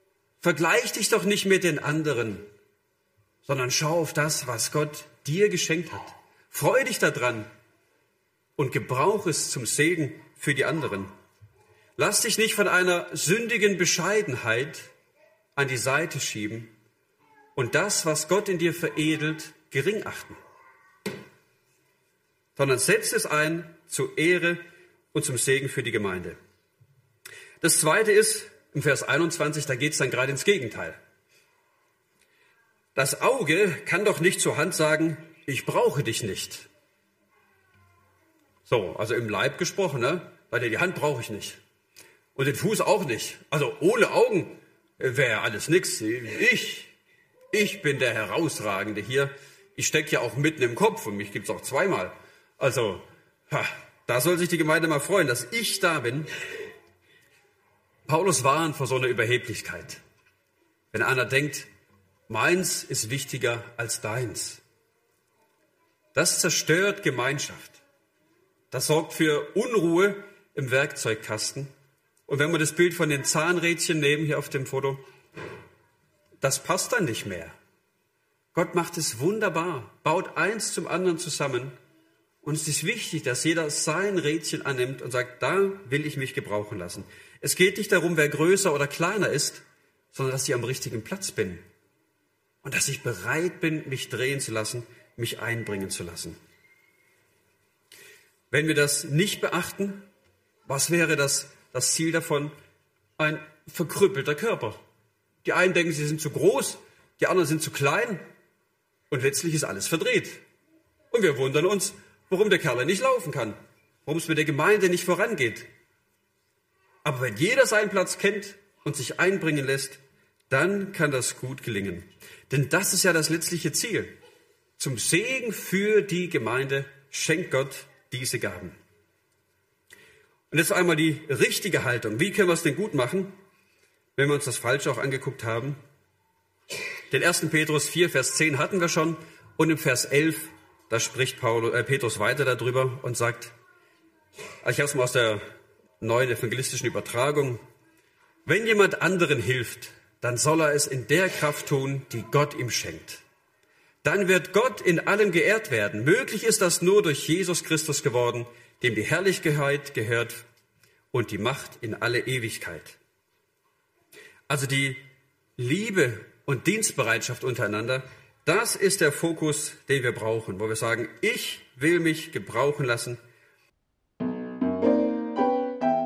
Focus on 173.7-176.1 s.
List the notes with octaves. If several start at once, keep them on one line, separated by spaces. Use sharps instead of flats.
B1
F#2
A#3 C4 D#4 C5 D5
B3 C#4 G5 B5
E2 E5 G5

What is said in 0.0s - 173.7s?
Vergleich dich doch nicht mit den anderen, sondern schau auf das, was Gott dir geschenkt hat. Freu dich daran und gebrauch es zum Segen für die anderen. Lass dich nicht von einer sündigen Bescheidenheit an die Seite schieben, und das, was Gott in dir veredelt, gering achten, sondern setz es ein zur Ehre und zum Segen für die Gemeinde. Das zweite ist, im Vers 21, da geht es dann gerade ins Gegenteil. Das Auge kann doch nicht zur Hand sagen, ich brauche dich nicht. So, also im Leib gesprochen, ne? weil die Hand brauche ich nicht. Und den Fuß auch nicht. Also ohne Augen wäre alles nichts. Ich ich bin der Herausragende hier. Ich stecke ja auch mitten im Kopf und mich gibt's auch zweimal. Also, ha, da soll sich die Gemeinde mal freuen, dass ich da bin. Paulus warnt vor so einer Überheblichkeit. Wenn einer denkt, meins ist wichtiger als deins. Das zerstört Gemeinschaft. Das sorgt für Unruhe im Werkzeugkasten. Und wenn wir das Bild von den Zahnrädchen nehmen hier auf dem Foto, das passt dann nicht mehr. Gott macht es wunderbar, baut eins zum anderen zusammen. Und es ist wichtig, dass jeder sein Rädchen annimmt und sagt, da will ich mich gebrauchen lassen. Es geht nicht darum, wer größer oder kleiner ist, sondern dass ich am richtigen Platz bin. Und dass ich bereit bin, mich drehen zu lassen, mich einbringen zu lassen. Wenn wir das nicht beachten, was wäre das, das Ziel davon? Ein verkrüppelter Körper. Die einen denken, sie sind zu groß, die anderen sind zu klein. Und letztlich ist alles verdreht. Und wir wundern uns, warum der Kerl nicht laufen kann, warum es mit der Gemeinde nicht vorangeht. Aber wenn jeder seinen Platz kennt und sich einbringen lässt, dann kann das gut gelingen. Denn das ist ja das letztliche Ziel. Zum Segen für die Gemeinde schenkt Gott diese Gaben. Und jetzt einmal die richtige Haltung. Wie können wir es denn gut machen? Wenn wir uns das Falsche auch angeguckt haben. Den 1. Petrus 4, Vers 10 hatten wir schon und im Vers 11, da spricht Paulus, äh, Petrus weiter darüber und sagt, ich habe es mal aus der neuen evangelistischen Übertragung, wenn jemand anderen hilft, dann soll er es in der Kraft tun, die Gott ihm schenkt. Dann wird Gott in allem geehrt werden. Möglich ist das nur durch Jesus Christus geworden, dem die Herrlichkeit gehört und die Macht in alle Ewigkeit. Also die Liebe und Dienstbereitschaft untereinander, Das ist der Fokus, den wir brauchen, wo wir sagen, ich will mich gebrauchen lassen